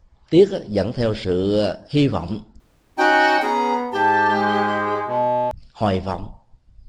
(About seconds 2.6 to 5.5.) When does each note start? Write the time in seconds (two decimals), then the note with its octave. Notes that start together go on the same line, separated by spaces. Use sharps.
2.98 C#4 D#4 F#4 G5
3.42 B3 C#4 G#4 A#5
3.92 G#2 G4 A5
4.28 G#3
5.07 B2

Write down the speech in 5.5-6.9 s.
hoài vọng.